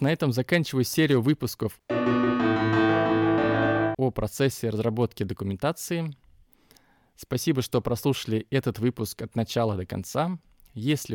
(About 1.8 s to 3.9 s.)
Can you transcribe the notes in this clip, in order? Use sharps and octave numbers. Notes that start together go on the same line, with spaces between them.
B2 D4
B2
B2
A2
A2
A2
E3
A2
E3
A2 D4
A2 C#4
D4
E3 E4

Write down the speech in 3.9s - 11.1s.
о процессе разработки документации. Спасибо, что прослушали этот выпуск от начала до конца. Если